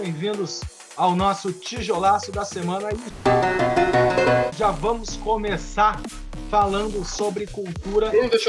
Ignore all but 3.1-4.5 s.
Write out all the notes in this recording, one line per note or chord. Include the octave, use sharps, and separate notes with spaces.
B2 G4
F#3
B2 F4
F#3 F4
B2 F#4
F#3
C5
B2 B4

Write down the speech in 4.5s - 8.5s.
já vamos começar falando sobre cultura. Bruno, deixa